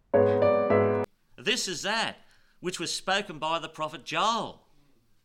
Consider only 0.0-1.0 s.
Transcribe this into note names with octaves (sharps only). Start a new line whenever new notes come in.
G#2 G#3 B3 C#5
D5
G#2 G#3 B3 E5